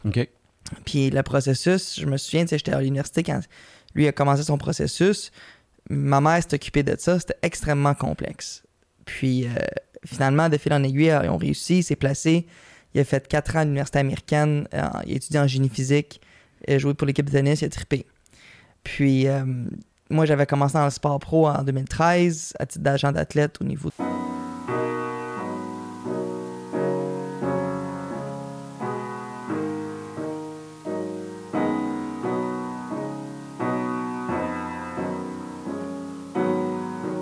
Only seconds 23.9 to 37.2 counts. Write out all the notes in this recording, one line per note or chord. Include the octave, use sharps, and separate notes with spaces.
F#2 F3 B3 D#4
B2 A#3 D#4
G#2 F#3 B3 D#4
B2 F#3 A#3 D#4
C#3 F#3 A#3 D#4
F2 C#3 F#3 C#4
C#3 F3 G#3
B2 G#3 B3
G#2 D#3 A#3
D#3 A#3 D#4
G#2 F#3 A#3 D#4
F#2 D#3 G#3 B3 D#4
B2 F#3 B3 D#4
C#3 F3 G#3 D#4
B2 F#3 B3 D#4
F2 F3 B3 D#4
F#2 D#3 F#3 B3 D#4
F#2 F3 G#3 C#4
G#2 D#3 F#3 B3
D#3 F#3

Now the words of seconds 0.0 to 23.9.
OK. Puis le processus, je me souviens, tu sais, j'étais à l'université quand lui a commencé son processus. Ma mère s'est occupée de ça. C'était extrêmement complexe. Puis euh, finalement, de fil en aiguille, ils ont réussi. Il s'est placé. Il a fait quatre ans à l'université américaine. euh, il a étudié en génie physique. Il a joué pour l'équipe de tennis. Il a trippé. Puis euh, moi, j'avais commencé dans le sport pro en 2013 à titre d'agent d'athlète au niveau